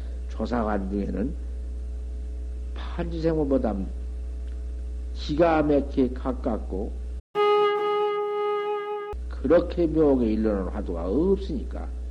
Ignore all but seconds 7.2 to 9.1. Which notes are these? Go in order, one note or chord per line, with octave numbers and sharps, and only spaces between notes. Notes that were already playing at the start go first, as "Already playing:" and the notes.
G#4
G#4
G#4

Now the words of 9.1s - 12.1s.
그렇게 묘하게 일러놓은 화두가 없으니까,